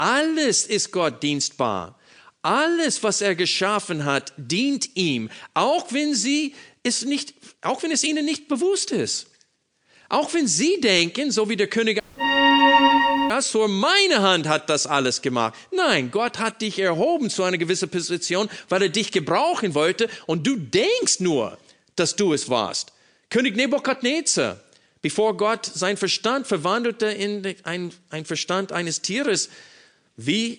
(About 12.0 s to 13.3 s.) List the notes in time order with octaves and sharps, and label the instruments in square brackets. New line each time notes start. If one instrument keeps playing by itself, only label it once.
[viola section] C#4 A#5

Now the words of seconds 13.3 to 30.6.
Assur, meine Hand hat das alles gemacht. Nein, Gott hat dich erhoben zu einer gewissen Position, weil er dich gebrauchen wollte und du denkst nur, dass du es warst. König Nebukadnezar, bevor Gott sein Verstand verwandelte in ein, ein Verstand eines Tieres, wie